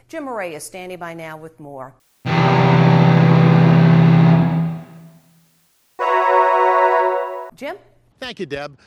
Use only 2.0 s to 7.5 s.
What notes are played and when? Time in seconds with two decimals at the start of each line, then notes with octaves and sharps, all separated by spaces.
2.26 E2 C3
5.99 F#4 B4 C#5 E5 A#5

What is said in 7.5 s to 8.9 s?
Jim? Thank you, Deb.